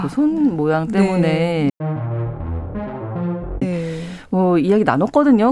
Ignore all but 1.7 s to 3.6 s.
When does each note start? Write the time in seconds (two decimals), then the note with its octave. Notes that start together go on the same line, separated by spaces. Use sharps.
1.80 D#3
1.96 A#2
2.11 A#2
2.26 D#1
2.39 E2
2.60 D#1
2.75 G#3
2.87 C3
3.01 A2
3.15 F3
3.42 F#1